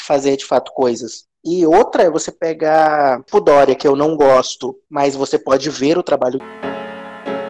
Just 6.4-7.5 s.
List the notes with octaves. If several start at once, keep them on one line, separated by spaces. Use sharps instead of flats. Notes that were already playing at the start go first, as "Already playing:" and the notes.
Already playing: F#2 F#3 A3
F#2 C#3 F#3 A3 C#4
C#3 F#3 A3 C#4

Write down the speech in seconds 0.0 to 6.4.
fazer de fato coisas. E outra é você pegar o Dória, que eu não gosto, mas você pode ver o trabalho